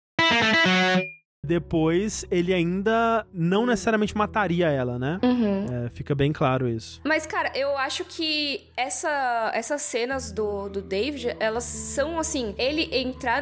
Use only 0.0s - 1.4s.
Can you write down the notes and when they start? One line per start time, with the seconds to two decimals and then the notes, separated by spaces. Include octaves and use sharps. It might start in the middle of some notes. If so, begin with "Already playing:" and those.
0.19 E4
0.31 A#3
0.42 A3
0.54 E4
0.65 F#3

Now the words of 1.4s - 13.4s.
depois ele ainda não necessariamente mataria ela, né? Uhum. É, fica bem claro isso. Mas, cara, eu acho que essa, essas cenas do, do David, elas são assim, ele entrar